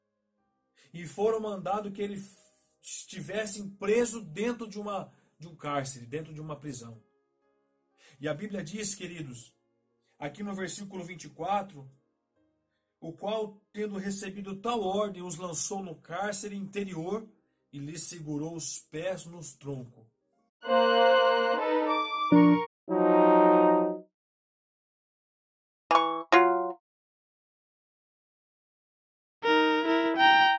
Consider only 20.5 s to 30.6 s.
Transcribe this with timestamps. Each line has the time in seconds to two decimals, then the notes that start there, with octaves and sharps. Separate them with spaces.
20.67 A#3 C5 F#6
21.59 D#4 A4 B4
21.90 D6
22.32 F3 D4 A#4 C#6
22.89 F3 F#3 D#4
25.91 E3 C#6
26.32 F#3 F4
29.44 D#4 A#4
29.85 E4 A#4
30.17 G5 A#5